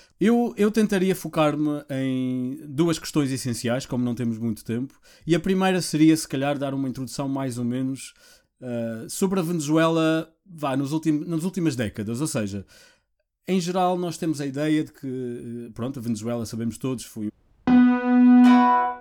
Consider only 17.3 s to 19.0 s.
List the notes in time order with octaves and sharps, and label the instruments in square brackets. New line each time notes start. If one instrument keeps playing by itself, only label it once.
[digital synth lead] B3
[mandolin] E4 F#4 B4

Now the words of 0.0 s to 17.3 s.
Eu, eu tentaria focar-me em duas questões essenciais, como não temos muito tempo, e a primeira seria, se calhar, dar uma introdução mais ou menos uh, sobre a Venezuela vá, nos últimos, nas últimas décadas, ou seja, em geral, nós temos a ideia de que, eh, pronto, a Venezuela, sabemos todos, foi